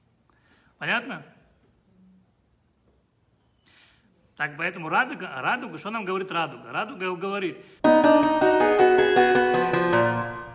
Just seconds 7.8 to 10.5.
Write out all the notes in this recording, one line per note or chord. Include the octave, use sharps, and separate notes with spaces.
B3 D#4
D4 D#4
D#4
D#4 F#4
B3 G#4
B3 F#4
F#4 G#4
B3 F#4
B3
F3
F3
A#2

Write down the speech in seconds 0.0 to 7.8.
Понятно? Так поэтому радуга, радуга, что нам говорит радуга? Радуга говорит,